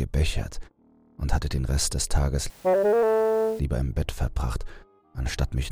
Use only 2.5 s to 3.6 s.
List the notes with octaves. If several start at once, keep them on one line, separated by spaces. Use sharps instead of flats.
F#3
G3
G#3
A#3
A3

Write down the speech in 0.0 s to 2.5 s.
gebechert und hatte den Rest des Tages